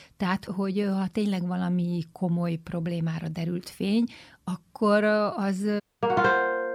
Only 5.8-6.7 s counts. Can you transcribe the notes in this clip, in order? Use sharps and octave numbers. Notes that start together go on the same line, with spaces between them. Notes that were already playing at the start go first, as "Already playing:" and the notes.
A#3
F#4
F4
C5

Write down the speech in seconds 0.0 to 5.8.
Tehát, hogy ha tényleg valami komoly problémára derült fény, akkor az